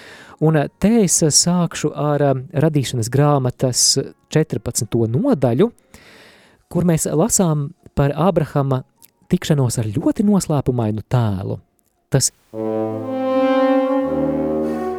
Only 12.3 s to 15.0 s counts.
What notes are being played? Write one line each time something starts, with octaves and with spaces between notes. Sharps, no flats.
A2
C4
C#4
D#2
F#4